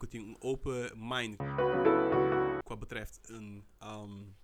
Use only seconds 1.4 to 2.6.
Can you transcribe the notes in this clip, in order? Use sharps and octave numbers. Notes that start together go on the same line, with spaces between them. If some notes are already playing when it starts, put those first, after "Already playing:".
Already playing: C#2
F#4 B4
C#3 F#3 B3
E4 A4
C#2 F#4
F#4